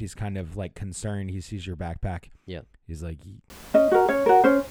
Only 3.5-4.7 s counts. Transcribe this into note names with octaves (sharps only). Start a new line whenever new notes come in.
C#4 D#5
F#4 A#4
C#4 C#5
F#4 A#4
C#4 C5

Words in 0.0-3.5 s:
He's kind of like concerned. He sees your backpack. Yeah. He's like,